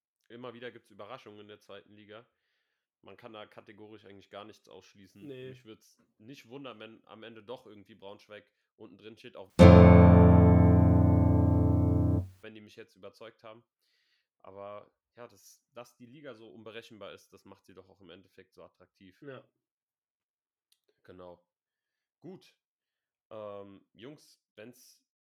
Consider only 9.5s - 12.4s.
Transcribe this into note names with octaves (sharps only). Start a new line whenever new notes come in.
F2 A2 D3